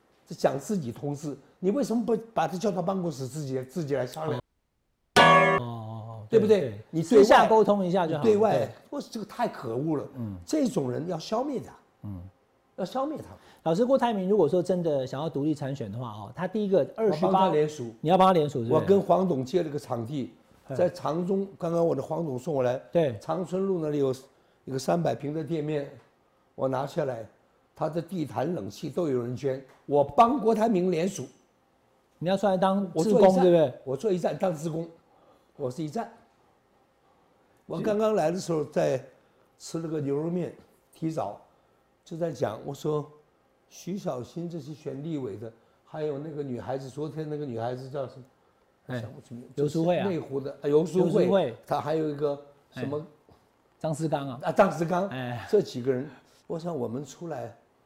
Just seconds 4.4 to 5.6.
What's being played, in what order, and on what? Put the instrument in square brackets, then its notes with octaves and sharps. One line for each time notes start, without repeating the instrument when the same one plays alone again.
[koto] E3 A#3 B3 [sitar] G3 C#5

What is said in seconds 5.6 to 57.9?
哦哦，对不对？你私下沟通一下就好。对外，我这个太可恶了。嗯，这种人要消灭他。嗯，要消灭他。老师郭台铭，如果说真的想要独立参选的话，哦，他第一个二十八联署，你要帮他联署，我跟黄董借了个场地。在长中，刚刚我的黄董送我来，对长春路那里有一个三百平的店面，我拿下来，他的地毯、冷气都有人捐，我帮郭台铭联署，你要出来当志工对不对？？我做一站当职工，我是一站。我刚刚来的时候在吃了个牛肉面，提早就在讲，我说徐小新这些选立委的，还有那个女孩子，昨天那个女孩子叫什么？哎想不起名字游淑慧啊内湖的啊游淑慧慧，她还有一个什么张思刚啊，啊张志刚哎，这几个人，我想我们出来，